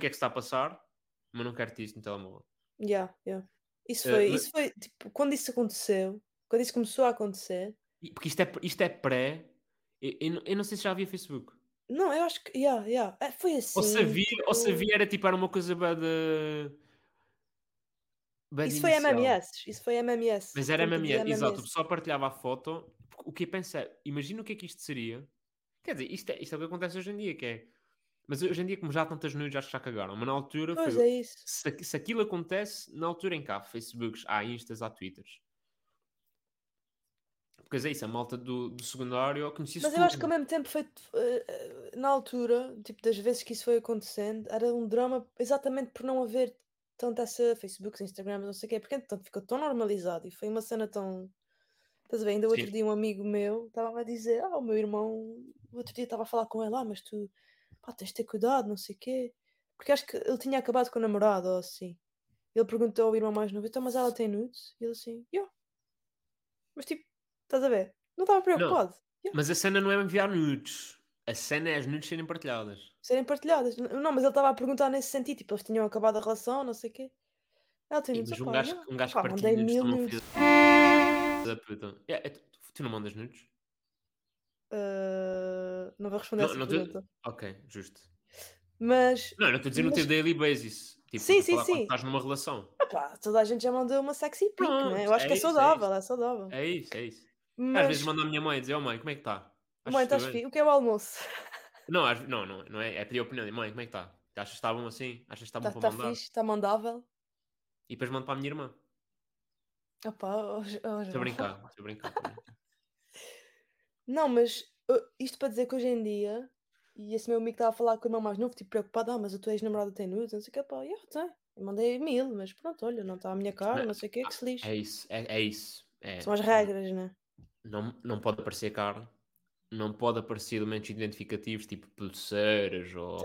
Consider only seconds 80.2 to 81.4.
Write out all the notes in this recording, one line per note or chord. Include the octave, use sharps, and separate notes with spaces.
D4 F4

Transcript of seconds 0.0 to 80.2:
que é que está a passar, mas não quero ter isso no telemóvel. Yeah, yeah. Isso Eh, foi, mas- isso foi, tipo, quando isso aconteceu, quando isso começou a acontecer, Porque isto é, isto é pré. Eu, eu não- eu não sei se já havia Facebook. Não, eu acho que. Yeah, yeah. É, foi assim. Ou se havia, tipo, ou se havia era tipo, era uma coisa bem de Isso foi inicial. MMS. Isso foi MMS. Mas era de MMS, exato. O pessoal partilhava a foto. O que eu pensei, imagina o que é que isto seria. Quer dizer, isto é, isto é o que acontece hoje em dia, que é. Mas hoje em dia, como já há tantas nudes, acho que já cagaram. Mas na altura, Pois foi, é isso. se, se aquilo acontece, na altura em cá, há Facebooks, há Instas, há Twitters. Porque é isso, a malta do, do secundário conhecia-se Mas eu acho que ao mesmo tempo foi eh, eh, na altura, tipo, das vezes que isso foi acontecendo, era um drama exatamente por não haver tanto essa Facebook, Instagram, não sei o quê, porque entretanto ficou tão normalizado e foi uma cena tão. Estás a ver? Ainda outro Sim. dia um amigo meu estava a dizer: Ah, o meu irmão, o outro dia estava a falar com ele, ah, mas tu pá, tens de ter cuidado, não sei o quê. Porque acho que ele tinha acabado com o namorado ou assim. Ele perguntou ao irmão mais novo: Então, mas ela tem nudes? E ele assim: Yeah. Mas tipo, estás a ver? Não estava preocupado. Yeah. Mas a cena não é enviar nudes. A cena é as nudes serem partilhadas. serem partilhadas. Não, mas ele estava a perguntar nesse sentido, tipo, eles tinham acabado a relação, não sei o quê. Ela tem nudes, mas um gajo, um gajo que partilha nudes